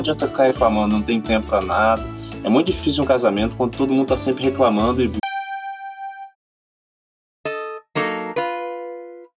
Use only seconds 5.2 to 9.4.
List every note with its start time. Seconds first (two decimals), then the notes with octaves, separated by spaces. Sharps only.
5.23 G5
7.45 A4 D#5
7.95 F#3 A#3 D#4 A4
8.36 F4 B4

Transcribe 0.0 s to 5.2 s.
adianta ficar reclamando, não tem tempo para nada. É muito difícil um casamento quando todo mundo está sempre reclamando e